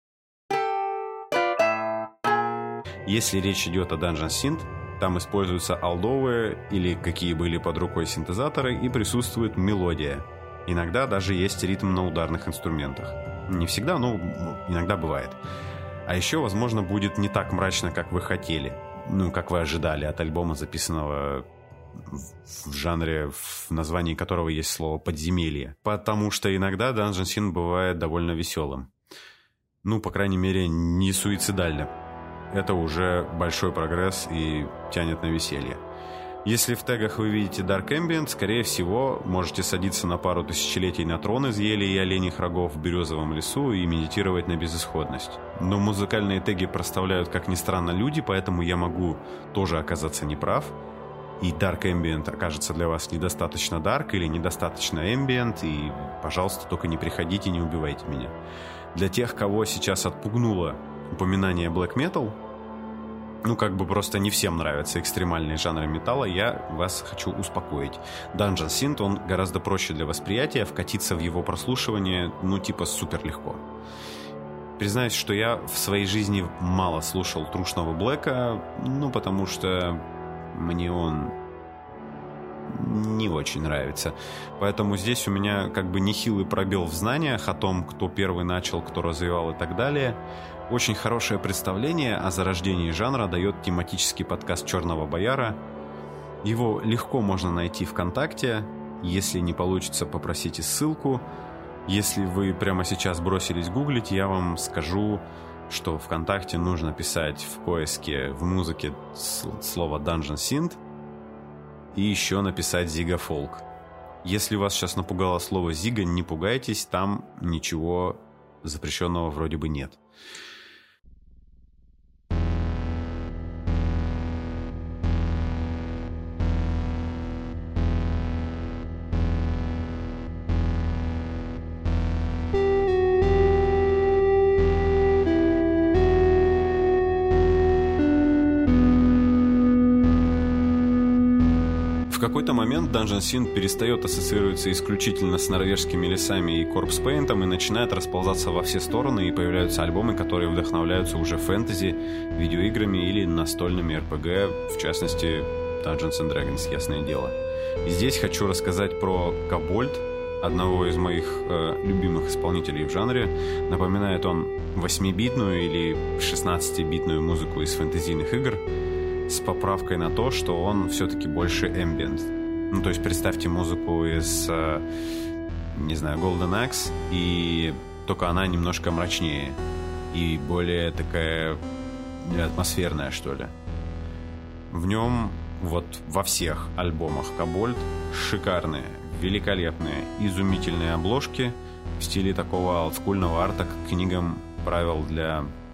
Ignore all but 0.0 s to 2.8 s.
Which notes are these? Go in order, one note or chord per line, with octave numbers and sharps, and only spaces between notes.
G4 A4
F4 B4 D5
A2 E5
A#2 G#4